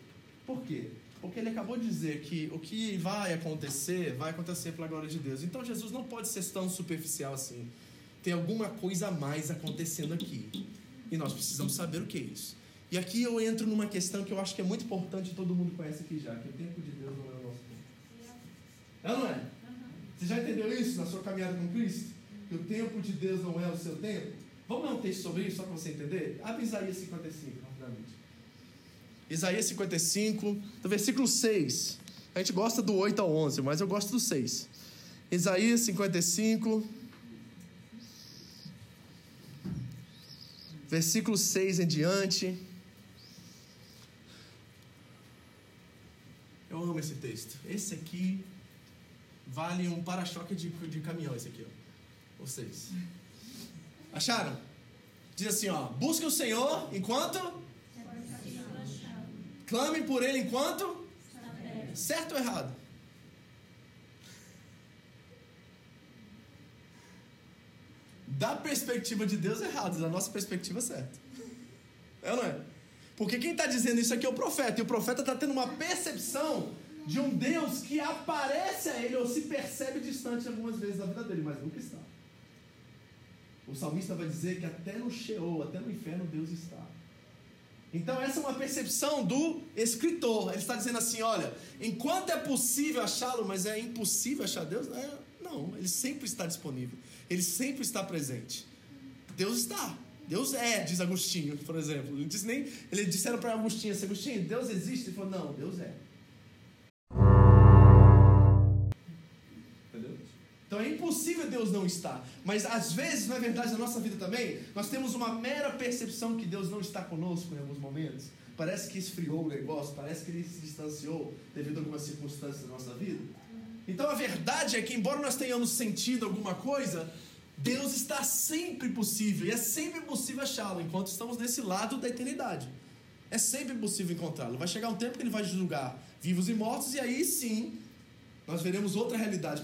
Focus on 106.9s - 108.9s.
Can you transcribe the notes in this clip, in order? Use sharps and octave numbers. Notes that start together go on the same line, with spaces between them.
B1 G2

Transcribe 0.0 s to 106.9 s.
Por quê? Porque ele acabou de dizer que o que vai acontecer, vai acontecer pela glória de Deus. Então Jesus não pode ser tão superficial assim. Tem alguma coisa a mais acontecendo aqui. E nós precisamos saber o que é isso. E aqui eu entro numa questão que eu acho que é muito importante e todo mundo conhece aqui já, que o tempo de Deus não é o nosso tempo. É ou não é? Você já entendeu isso na sua caminhada com Cristo? Que o tempo de Deus não é o seu tempo? Vamos ler um texto sobre isso, só para você entender? Abre Isaías 55, rapidamente. Isaías 55, do versículo 6. A gente gosta do 8 ao 11, mas eu gosto do 6. Isaías 55, versículo 6 em diante. Eu amo esse texto. Esse aqui vale um para-choque de, de caminhão, esse aqui, ó. Vocês. Acharam? Diz assim, ó. Busque o Senhor enquanto Clame por ele enquanto? Certo ou errado? Da perspectiva de Deus errado, da nossa perspectiva certo. É ou não é? Porque quem está dizendo isso aqui é o profeta, e o profeta está tendo uma percepção de um Deus que aparece a ele ou se percebe distante algumas vezes da vida dele, mas nunca está. O salmista vai dizer que até no Sheol, até no inferno, Deus está. Então, essa é uma percepção do escritor. Ele está dizendo assim: olha, enquanto é possível achá-lo, mas é impossível achar Deus, é, não, ele sempre está disponível, ele sempre está presente. Deus está. Deus é, diz Agostinho, por exemplo. Ele disse nem, ele disseram para Agostinho assim, Agostinho, Deus existe? Ele falou, não, Deus é.